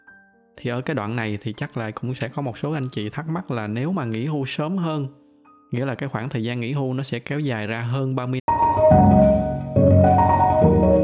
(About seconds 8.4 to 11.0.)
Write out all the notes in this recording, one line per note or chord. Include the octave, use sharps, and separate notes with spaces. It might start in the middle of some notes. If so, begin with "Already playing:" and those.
A#5
A#5
D#5
C#2 C#3 F#3 A#3 F#5
D#5
F#2 C#3 F#3 A#3 C#5
D#5
F#5
A#5
A#5
F#5
D#5
D#2 D#3 F#3 A#4
C#5